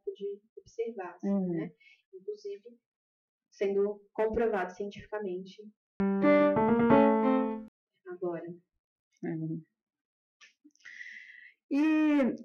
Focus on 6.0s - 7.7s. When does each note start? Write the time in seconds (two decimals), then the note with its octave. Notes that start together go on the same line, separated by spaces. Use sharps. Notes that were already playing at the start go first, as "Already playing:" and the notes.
Already playing: G3
6.23 D4
6.56 A3
6.68 A#3
6.79 A#3
6.90 A3 C#4
7.23 C4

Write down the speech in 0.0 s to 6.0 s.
pude observar, assim, Uhum. né? Inclusive sendo comprovado cientificamente